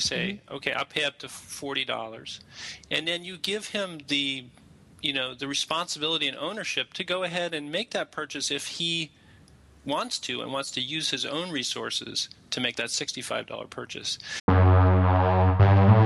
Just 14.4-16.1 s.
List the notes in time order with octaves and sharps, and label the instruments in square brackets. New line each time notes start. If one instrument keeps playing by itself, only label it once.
[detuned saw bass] F#2
G2
A2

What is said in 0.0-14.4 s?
say, Mm-hmm. okay, I'll pay up to forty dollars, and then you give him the, you know, the responsibility and ownership to go ahead and make that purchase if he wants to and wants to use his own resources to make that $65 purchase.